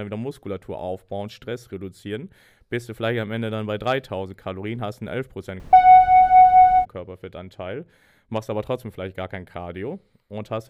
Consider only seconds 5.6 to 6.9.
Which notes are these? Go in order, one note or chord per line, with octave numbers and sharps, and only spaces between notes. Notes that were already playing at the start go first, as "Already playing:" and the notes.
F#5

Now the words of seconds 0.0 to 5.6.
dann wieder Muskulatur aufbauen, Stress reduzieren, bist du vielleicht am Ende dann bei 3000 Kalorien, hast einen 11%